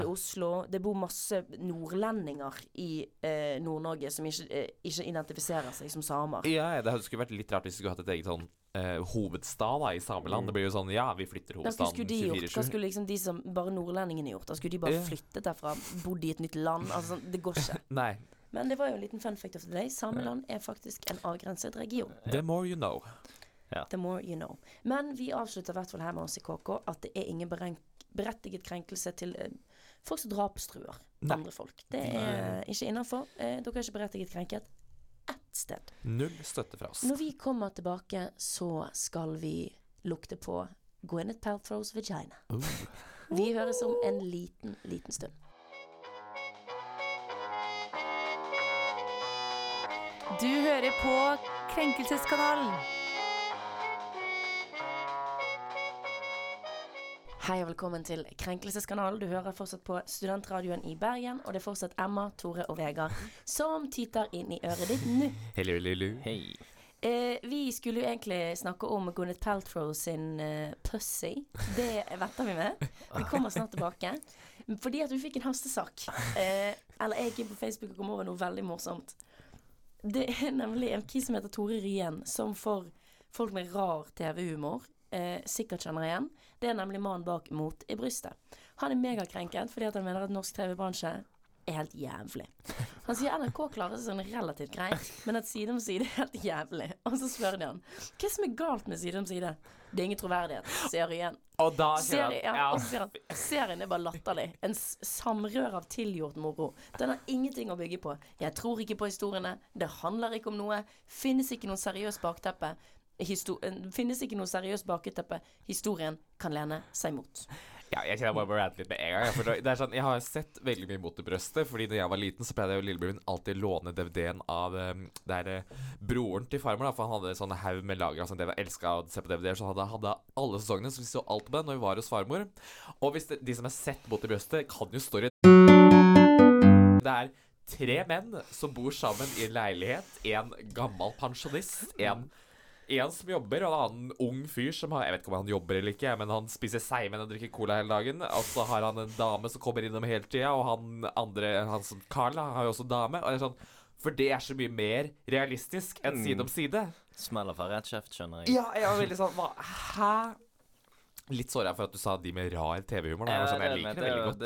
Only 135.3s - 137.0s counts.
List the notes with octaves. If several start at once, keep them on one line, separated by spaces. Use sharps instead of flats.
F#3
D4
F#3
D4
B3
G2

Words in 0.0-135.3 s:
i Oslo. Det bor masse nordlendinger i eh, Nord-Norge som ikke, eh, ikke identifiserer seg som samer. Ja, ja, det skulle vært litt rart hvis vi skulle hatt et eget sånn eh, hovedstad da i Sameland. Det blir jo sånn ja, vi flytter hovedstaden skulle de gjort, hva skulle liksom de som bare nordlendingene gjort? Da skulle de bare flyttet derfra, bodd i et nytt land. Altså, det går ikke. Nei. Men det var jo en liten fun fact of the day. Sameland er faktisk en avgrenset region. The more you know. The more you know. Men vi avslutter i hvert fall her med oss i KK at det er ingen berettiget krenkelse til eh, folk som drapstruer andre folk. Det er ikke innafor. Eh, dere er ikke berettiget krenket ett sted. Null støtte fra oss. Når vi kommer tilbake, så skal vi lukte på Gwyneth Paltrows vagina. Vi høres om en liten, liten stund. Du hører på Krenkelseskanalen. Hei og velkommen til Krenkelseskanalen. Du hører fortsatt på Studentradioen i Bergen, og det er fortsatt Emma, Tore og Vegard som tyter inn i øret ditt nå. Hello, hello. Hei. Eh, vi skulle jo egentlig snakke om Gwyneth Paltrow sin eh, pussy. Det venter vi med. Vi kommer snart tilbake. Fordi at vi fikk en hastesak. Eh, eller jeg gikk inn på Facebook og kom over noe veldig morsomt. Det er nemlig en kis som heter Tore Ryen, som for folk med rar TV-humor eh, sikkert kjenner igjen. Det er nemlig mannen bak Mot i brystet. Han er megakrenket fordi han mener at norsk TV-bransje er helt jævlig. Han sier NRK klarer seg sånn relativt greit, men at Side om side er helt jævlig. Og så spør de han hva som er galt med Side om side. Det er ingen troverdighet, sier Ryen. Og da Serien, ja, og så sier han serien er bare latterlig. En samrør av tilgjort moro. Den har ingenting å bygge på. Jeg tror ikke på historiene. Det handler ikke om noe. Finnes ikke noe seriøst bakteppe. Eh, finnes ikke noe seriøst bakteppe. Historien kan lene seg mot. Ja, jeg kjenner jeg bare må rante litt med en gang. For det er sånn, jeg har sett veldig mye Mot i brøstet. Fordi da jeg var liten, så pleide jeg og lillebroren alltid låne DVD-en av um, Det er eh, broren til farmor. da For han hadde sånn haug med lager av sånn. Elska å se på DVD-er. Så hadde hadde alle sesongene. Så vi så alt på det når vi var hos farmor. Og hvis det, de som har sett Mot i brøstet, kan jo story.